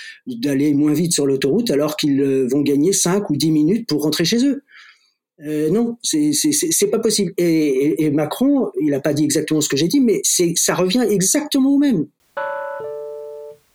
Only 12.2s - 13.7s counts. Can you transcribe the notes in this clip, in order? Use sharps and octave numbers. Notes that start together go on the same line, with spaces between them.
C#5 D5 A5 B5 E6 F#6
A4 D5